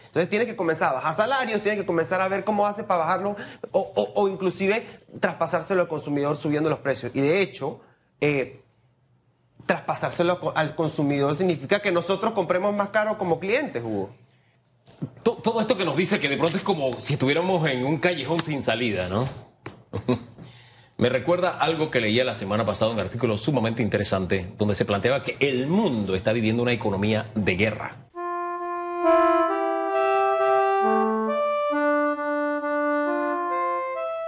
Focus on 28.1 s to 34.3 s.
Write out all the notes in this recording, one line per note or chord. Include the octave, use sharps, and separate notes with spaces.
F4
F4
E4
G4
E5
G4
A3
D5
D4
D4
D4
F4
C5
E5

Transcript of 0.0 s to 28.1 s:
Entonces tienes que comenzar a bajar salarios, tienes que comenzar a ver cómo hace para bajarlo o, o, inclusive traspasárselo al consumidor subiendo los precios. Y de hecho, eh, traspasárselo al consumidor significa que nosotros compremos más caro como clientes, Hugo. Todo esto que nos dice que de pronto es como si estuviéramos en un callejón sin salida, ¿no? Me recuerda algo que leía la semana pasada, un artículo sumamente interesante, donde se planteaba que el mundo está viviendo una economía de guerra.